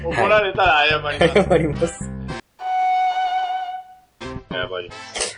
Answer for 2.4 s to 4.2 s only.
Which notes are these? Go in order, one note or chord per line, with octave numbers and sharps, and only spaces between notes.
F#5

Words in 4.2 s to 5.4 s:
謝ります。